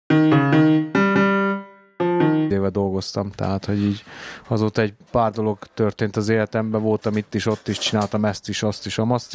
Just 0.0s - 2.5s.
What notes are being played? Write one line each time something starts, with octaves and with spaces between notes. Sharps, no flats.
D#3
C#3
D#3
G3
G3
F3
D#3